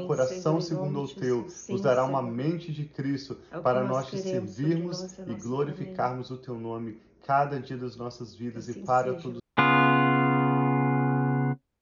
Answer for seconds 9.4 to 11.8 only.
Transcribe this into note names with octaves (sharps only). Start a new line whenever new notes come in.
C#3 B3 F4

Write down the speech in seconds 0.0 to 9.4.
um coração segundo o teu. Sim, nos dará uma mente de Cristo É para nós nós te servirmos nós, é a e glorificarmos o teu nome cada dia das nossas vidas Assim e para seja, todo